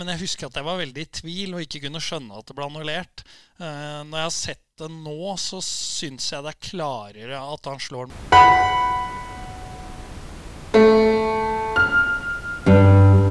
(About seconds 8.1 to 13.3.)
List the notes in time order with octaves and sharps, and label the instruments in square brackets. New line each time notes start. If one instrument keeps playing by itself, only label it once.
[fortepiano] F#5 B5
[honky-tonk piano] A3
F6
[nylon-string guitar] G2 G3 D4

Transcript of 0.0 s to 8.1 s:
Men jeg husker at jeg var veldig i tvil og ikke kunne skjønne at det ble annullert. Når jeg har sett det nå, så syns jeg det er klarere at han slår